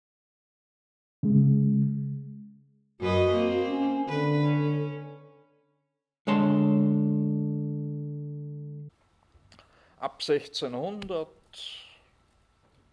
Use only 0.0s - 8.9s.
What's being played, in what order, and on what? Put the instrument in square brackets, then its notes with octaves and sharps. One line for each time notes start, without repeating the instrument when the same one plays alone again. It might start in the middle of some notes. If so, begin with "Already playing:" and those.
[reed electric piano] C#3 G#3
[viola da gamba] F#2 B4 D#5 [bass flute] F#4
[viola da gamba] A#3 C4
[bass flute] C#4
[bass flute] D3 [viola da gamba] B4
[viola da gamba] C#4
[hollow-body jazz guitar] D3 G#3 C#5 A5 C6